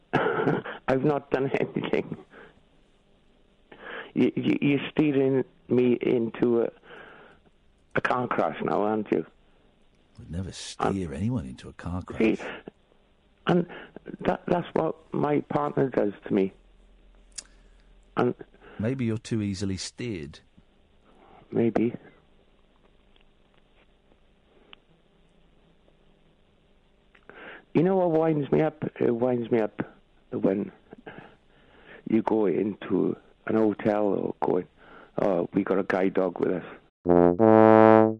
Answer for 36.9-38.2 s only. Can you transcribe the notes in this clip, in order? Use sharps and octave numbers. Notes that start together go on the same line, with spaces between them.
F2
A2